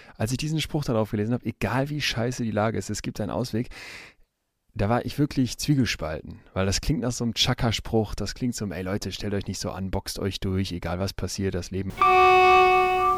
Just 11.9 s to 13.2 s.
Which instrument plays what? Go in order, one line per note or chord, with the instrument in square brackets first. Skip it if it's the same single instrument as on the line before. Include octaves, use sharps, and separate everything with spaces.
[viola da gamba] F#4 [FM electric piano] D6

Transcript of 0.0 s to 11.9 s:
Als ich diesen Spruch darauf gelesen habe, egal wie scheiße die Lage ist, es gibt einen Ausweg, da war ich wirklich zwiegespalten, weil das klingt nach so einem Chaka-Spruch, das klingt so, ey Leute, stellt euch nicht so an, boxt euch durch, egal was passiert, das Leben